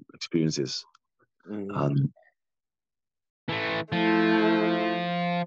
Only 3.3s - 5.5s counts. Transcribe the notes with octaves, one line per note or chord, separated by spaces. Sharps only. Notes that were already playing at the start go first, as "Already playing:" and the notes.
E3 A3
F3 A3 E4